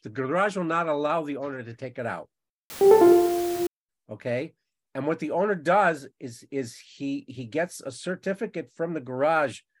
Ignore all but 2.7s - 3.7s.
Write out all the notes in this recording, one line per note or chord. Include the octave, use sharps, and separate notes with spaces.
G4
A4
F4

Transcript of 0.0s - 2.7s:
The garage will not allow the owner to take it out.